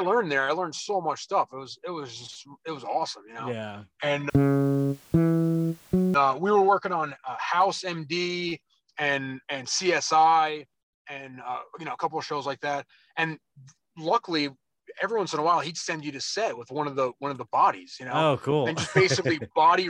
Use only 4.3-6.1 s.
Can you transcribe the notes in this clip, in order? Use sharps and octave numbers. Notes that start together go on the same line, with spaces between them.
C#3
E3
F#3